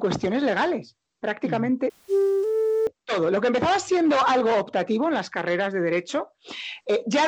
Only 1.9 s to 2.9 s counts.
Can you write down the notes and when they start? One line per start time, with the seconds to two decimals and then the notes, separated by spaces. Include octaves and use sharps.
2.10 G4
2.44 A4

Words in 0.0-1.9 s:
cuestiones legales prácticamente